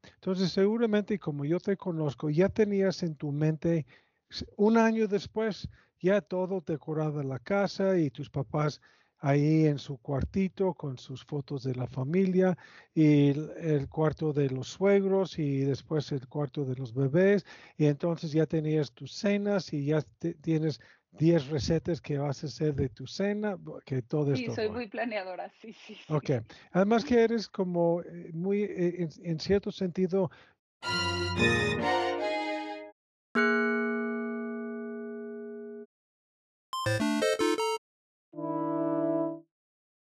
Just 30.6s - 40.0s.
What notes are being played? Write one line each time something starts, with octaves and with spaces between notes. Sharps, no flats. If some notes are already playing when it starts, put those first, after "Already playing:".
F#2 F3 F4 B5 F6
D#2 A#2 G#3 D#6 A6 A#6
D4 F4 A#4 C5 F#5 A#5
D#4 G#4
A#3 G#4 F#6 C#7
C6
A2 C5 A6
A3 D4
A4 C5 D#5
D#4 F4 A4
A4 A#5
D#3 D4 E4